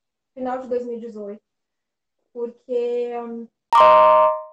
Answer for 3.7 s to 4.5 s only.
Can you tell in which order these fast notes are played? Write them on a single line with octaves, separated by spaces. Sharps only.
A#5 D6 C6 D#5